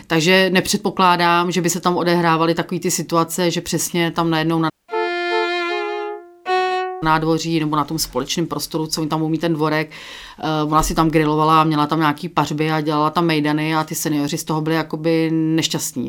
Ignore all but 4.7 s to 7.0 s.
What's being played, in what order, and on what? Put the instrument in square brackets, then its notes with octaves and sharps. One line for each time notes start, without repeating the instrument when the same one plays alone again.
[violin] F4 [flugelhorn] A4
[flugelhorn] A4
G#4
[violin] F#4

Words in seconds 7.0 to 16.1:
nádvoří nebo na tom společném prostoru, co oni tam umí ten dvorek, uh, ona si tam grilovala, měla tam nějaký pařby a dělala tam mejdany a ty seniori z toho byli jakoby nešťastní.